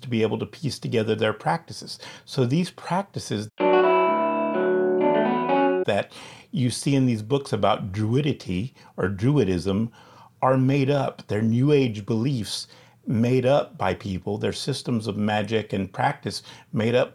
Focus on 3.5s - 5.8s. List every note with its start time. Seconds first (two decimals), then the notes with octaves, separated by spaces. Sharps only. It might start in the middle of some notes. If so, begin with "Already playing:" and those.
3.60 F#3 D4
3.73 F#4
3.84 E4
4.07 D2
4.54 F#3
5.01 E2 D4
5.15 A3
5.25 B3
5.49 F#3 C#4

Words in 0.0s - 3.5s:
to be able to piece together their practices. So these practices